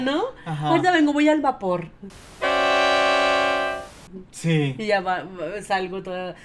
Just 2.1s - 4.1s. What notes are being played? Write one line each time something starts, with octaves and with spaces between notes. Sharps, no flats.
C#4 F#4 C5 D5 E5 G5